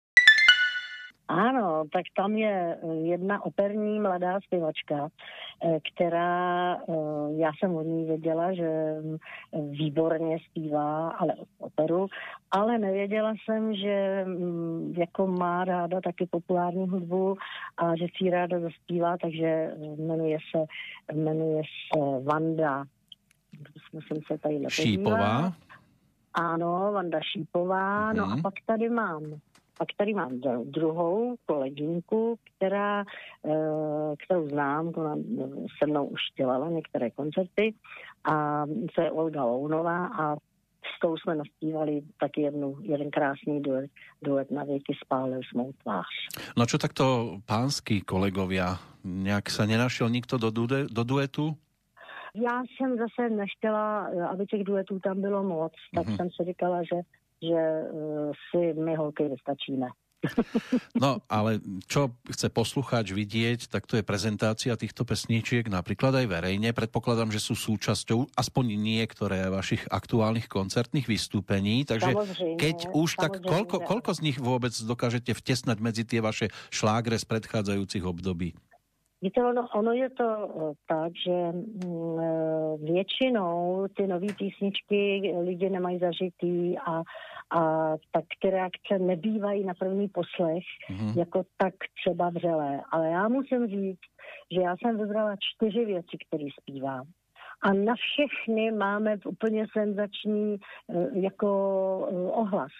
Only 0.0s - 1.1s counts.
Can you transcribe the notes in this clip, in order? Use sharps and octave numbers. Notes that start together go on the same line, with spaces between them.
B6
A6
C7
F#6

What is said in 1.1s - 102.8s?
Ano, tak tam je eh, jedna operní mladá zpěvačka, eh, která, eh, já jsem od ní věděla, že mm, výborně zpívá, ale operu, ale nevěděla jsem, že mm, jako má ráda taky populární hudbu a že si ráda zaspívá, takže jmenuje se, jmenuje se Vanda, musím se tady Šípová? Ano, Vanda Šípová, mm-hmm. no a mhm. pak tady mám pak tady mám druhou kolegynku, která, eh, kterou znám, ona se mnou už dělala některé koncerty a to je Olga Lounová a s tou jsme naspívali taky jednu, jeden krásný duet, duet na věky spálil mou tvář. No čo takto pánský kolegovia, nějak se nenašel nikto do, du do duetu? Já jsem zase nechtěla, aby těch duetů tam bylo moc, tak mm-hmm. jsem si říkala, že že uh, si my holky vystačíme. No, ale čo chce poslucháč vidieť, tak to je prezentácia týchto pesníčiek napríklad aj verejne. Predpokladám, že sú súčasťou aspoň niektoré vašich aktuálnych koncertných vystúpení, takže keď už, tak koľko, koľko z nich vôbec dokážete vtesnať medzi tie vaše šlágre z predchádzajúcich období? Víte, ono, ono je to eh, tak, že mm, eh, většinou ty nové písničky lidi nemají zažitý a, a tak ty reakce nebývají na první poslech mm-hmm. jako tak třeba vřelé. Ale já musím říct, že já jsem vybrala čtyři věci, které zpívám a na všechny máme úplně senzační eh, jako eh, ohlas.